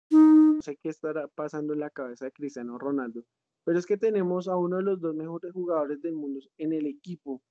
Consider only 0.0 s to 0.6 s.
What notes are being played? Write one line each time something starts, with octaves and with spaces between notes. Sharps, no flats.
D#4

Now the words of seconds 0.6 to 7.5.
sé qué estará pasando en la cabeza de Cristiano Ronaldo. Pero es que tenemos a uno de los dos mejores jugadores del mundo en el equipo.